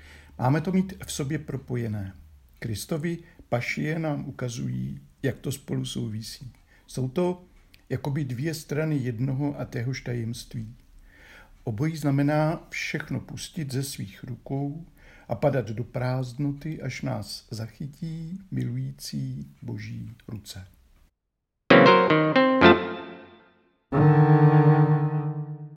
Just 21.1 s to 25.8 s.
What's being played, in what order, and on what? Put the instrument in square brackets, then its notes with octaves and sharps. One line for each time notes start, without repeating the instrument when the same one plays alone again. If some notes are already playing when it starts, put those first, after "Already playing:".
[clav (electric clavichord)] C#3 E3 F#3 A#3 C4
F#3 A#4 C5
D#3
C4
F#2 F3 A3 A5
[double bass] D3 D#3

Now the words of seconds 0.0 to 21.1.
Máme to mít v sobě propojené. Kristovi pašie nám ukazují, jak to spolu souvisí. Jsou to jakoby dvě strany jednoho a téhož tajemství. Obojí znamená všechno pustit ze svých rukou a padat do prázdnoty, až nás zachytí milující boží ruce.